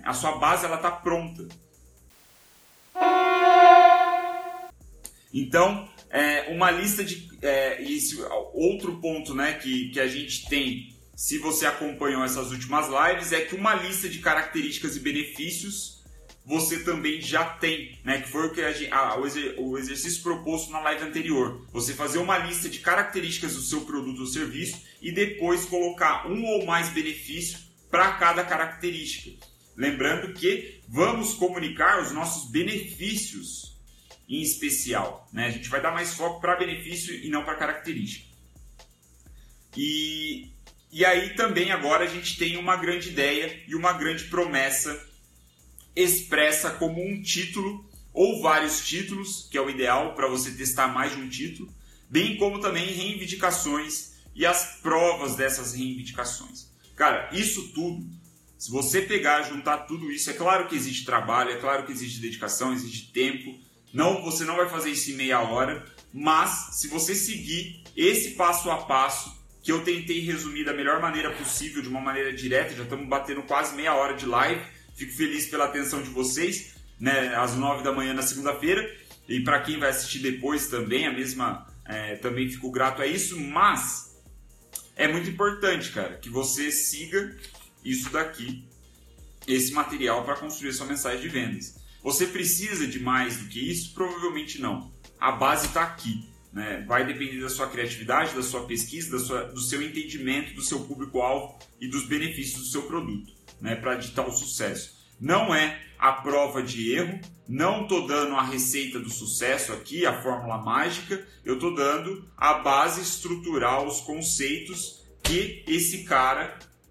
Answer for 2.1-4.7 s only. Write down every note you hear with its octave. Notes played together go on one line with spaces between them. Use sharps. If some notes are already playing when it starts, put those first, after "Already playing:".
F4 F#4